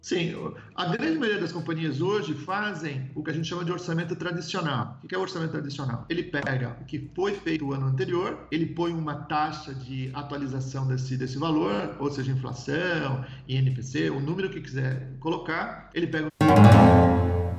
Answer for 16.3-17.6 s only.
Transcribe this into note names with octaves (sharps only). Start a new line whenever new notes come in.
D#3
F#2
G#2
A#2
F2